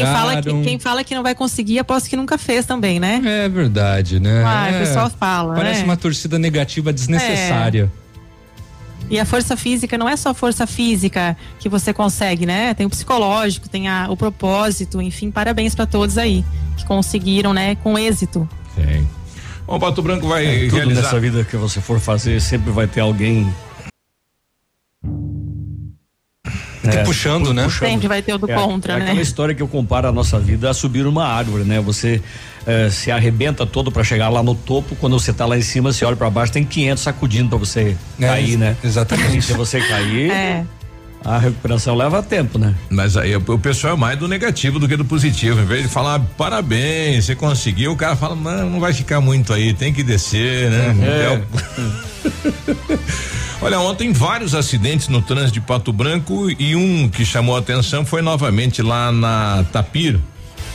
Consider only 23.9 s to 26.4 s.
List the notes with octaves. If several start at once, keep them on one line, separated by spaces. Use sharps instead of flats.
D#2 G#2 D3